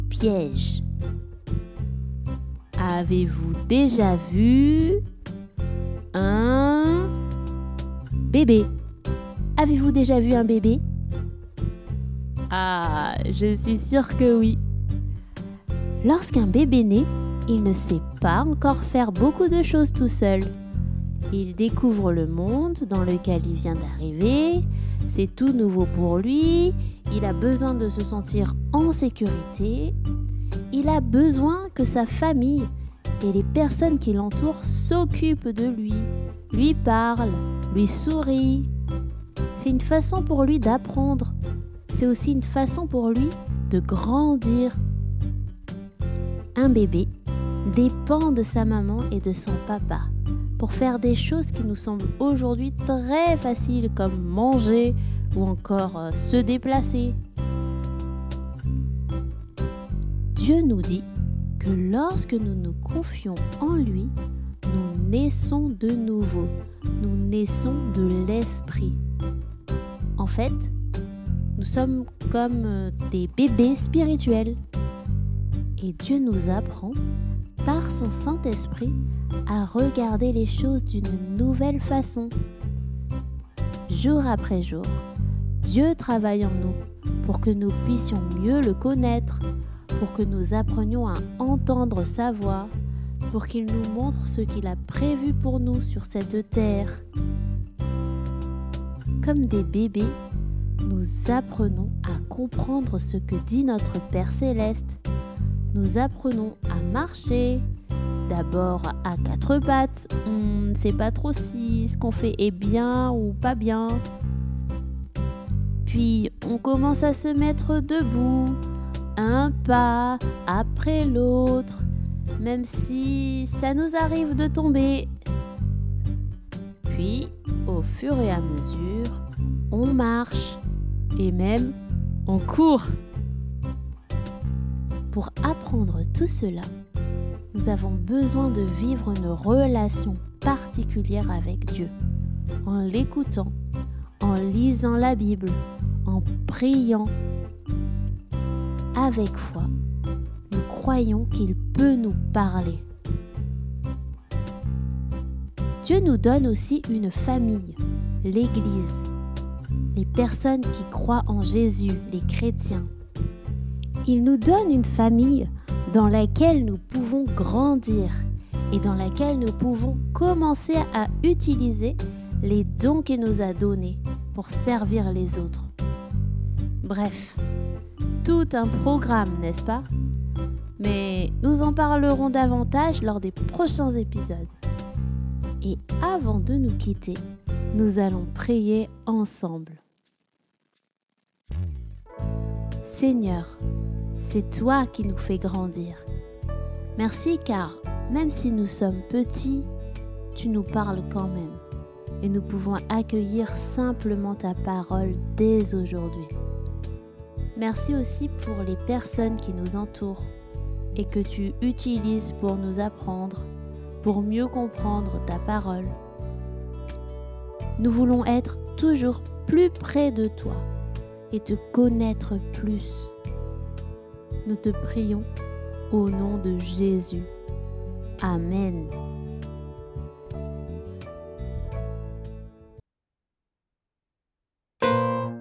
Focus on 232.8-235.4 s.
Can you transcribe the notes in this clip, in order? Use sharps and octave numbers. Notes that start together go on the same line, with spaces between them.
A#2 A#3 B4 C5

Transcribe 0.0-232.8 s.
piège. Avez-vous déjà vu un bébé? Avez-vous déjà vu un bébé? Ah, je suis sûre que oui. Lorsqu'un bébé naît, il ne sait pas encore faire beaucoup de choses tout seul. Il découvre le monde dans lequel il vient d'arriver, c'est tout nouveau pour lui, il a besoin de se sentir en sécurité, il a besoin que sa famille et les personnes qui l'entourent s'occupent de lui, lui parlent, lui sourient. C'est une façon pour lui d'apprendre, c'est aussi une façon pour lui de grandir. Un bébé dépend de sa maman et de son papa pour faire des choses qui nous semblent aujourd'hui très faciles comme manger ou encore euh, se déplacer. Dieu nous dit que lorsque nous nous confions en lui, nous naissons de nouveau, nous naissons de l'esprit. En fait, nous sommes comme euh, des bébés spirituels. Et Dieu nous apprend par son Saint-Esprit à regarder les choses d'une nouvelle façon. Jour après jour, Dieu travaille en nous pour que nous puissions mieux le connaître, pour que nous apprenions à entendre sa voix, pour qu'il nous montre ce qu'il a prévu pour nous sur cette terre. Comme des bébés, nous apprenons à comprendre ce que dit notre Père céleste nous apprenons à marcher. D'abord à quatre pattes. On ne sait pas trop si ce qu'on fait est bien ou pas bien. Puis on commence à se mettre debout, un pas après l'autre, même si ça nous arrive de tomber. Puis, au fur et à mesure, on marche et même on court. Pour apprendre tout cela, nous avons besoin de vivre une relation particulière avec Dieu, en l'écoutant, en lisant la Bible, en priant. Avec foi, nous croyons qu'il peut nous parler. Dieu nous donne aussi une famille, l'Église, les personnes qui croient en Jésus, les chrétiens il nous donne une famille dans laquelle nous pouvons grandir et dans laquelle nous pouvons commencer à utiliser les dons qu'il nous a donnés pour servir les autres. Bref, tout un programme, n'est-ce pas? Mais nous en parlerons davantage lors des prochains épisodes. Et avant de nous quitter, nous allons prier ensemble. Seigneur, c'est toi qui nous fais grandir. Merci car même si nous sommes petits, tu nous parles quand même et nous pouvons accueillir simplement ta parole dès aujourd'hui. Merci aussi pour les personnes qui nous entourent et que tu utilises pour nous apprendre, pour mieux comprendre ta parole. Nous voulons être toujours plus près de toi et te connaître plus nous te prions au nom de Jésus. Amen.